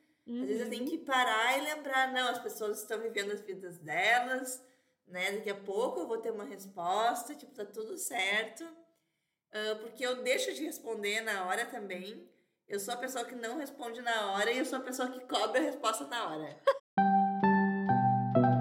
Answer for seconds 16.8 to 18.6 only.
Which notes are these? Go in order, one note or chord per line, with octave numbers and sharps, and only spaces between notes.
G3 G5
G3 A5
B2 G5
B2 E5
G5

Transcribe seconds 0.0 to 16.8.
Uhum. Às vezes eu tenho que parar e lembrar, não, as pessoas estão vivendo as vidas delas, né? Daqui a pouco eu vou ter uma resposta, tipo, tá tudo certo. Uh, porque eu deixo de responder na hora também. Eu sou a pessoa que não responde na hora e eu sou a pessoa que cobra a resposta na hora.